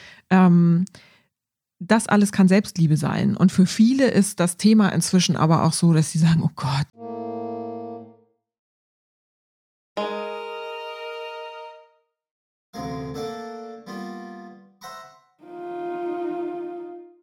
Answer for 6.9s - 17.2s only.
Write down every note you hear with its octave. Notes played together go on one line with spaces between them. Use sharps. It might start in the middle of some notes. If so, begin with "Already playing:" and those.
A2 A#3
G#3 A#4 D#5
A1 D2 C3 G#3 A#4 F5
A3 A#3 D4 A4 D5 F#5
G3 A#3 B3 F4
C5 E5 F#5 A#5 B5 C#6
D#4 F4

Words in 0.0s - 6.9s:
Ähm, das alles kann Selbstliebe sein. Und für viele ist das Thema inzwischen aber auch so, dass sie sagen, oh Gott,